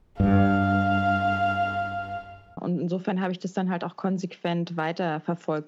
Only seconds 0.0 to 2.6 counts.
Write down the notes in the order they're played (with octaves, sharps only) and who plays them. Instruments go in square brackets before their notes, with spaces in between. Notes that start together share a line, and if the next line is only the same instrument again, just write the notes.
[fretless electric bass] G2 [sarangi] F5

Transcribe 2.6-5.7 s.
Und insofern habe ich das dann halt auch konsequent weiter verfolgt.